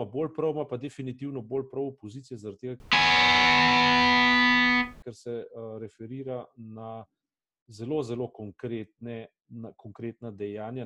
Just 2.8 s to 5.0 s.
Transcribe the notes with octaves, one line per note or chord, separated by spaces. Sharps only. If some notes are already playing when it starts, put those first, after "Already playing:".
B3 G#5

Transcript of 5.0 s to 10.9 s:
ker se uh, referira na zelo, zelo konkretne, na konkretna dejanja,